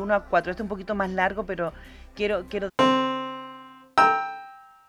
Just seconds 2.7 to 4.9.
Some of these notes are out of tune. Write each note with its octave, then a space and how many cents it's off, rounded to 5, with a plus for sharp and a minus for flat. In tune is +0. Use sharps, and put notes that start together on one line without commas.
D3 +0 C4 +0
G5 +5 A#5 +0 E6 -20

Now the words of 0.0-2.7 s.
1 a 4. Este es un poquito más largo, pero quiero, quiero